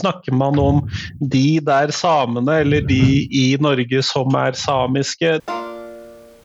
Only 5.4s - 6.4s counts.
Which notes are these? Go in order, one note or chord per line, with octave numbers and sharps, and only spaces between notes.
A#3 D4 F4 A4